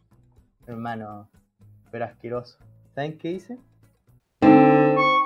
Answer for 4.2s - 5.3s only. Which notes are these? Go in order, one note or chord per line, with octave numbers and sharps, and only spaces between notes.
D3 C4 D#4
C#6